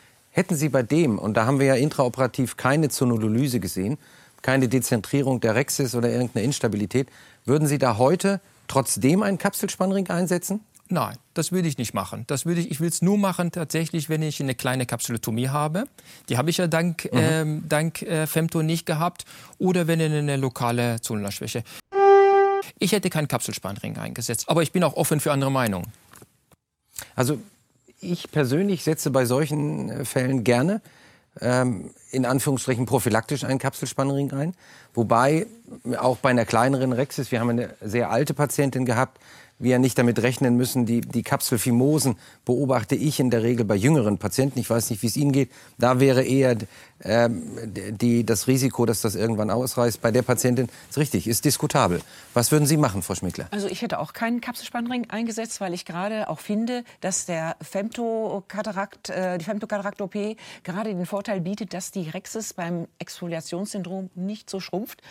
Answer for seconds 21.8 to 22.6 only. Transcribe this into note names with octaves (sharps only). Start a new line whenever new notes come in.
G4